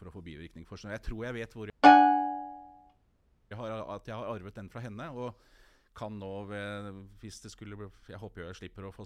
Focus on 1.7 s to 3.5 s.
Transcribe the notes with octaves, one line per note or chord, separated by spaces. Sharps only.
D4 F#5 G#5